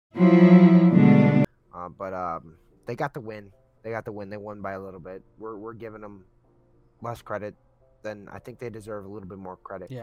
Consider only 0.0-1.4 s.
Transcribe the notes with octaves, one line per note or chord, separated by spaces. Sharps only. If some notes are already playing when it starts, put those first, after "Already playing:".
F3 F#3 E4
B2 D3 G3 G#3 D4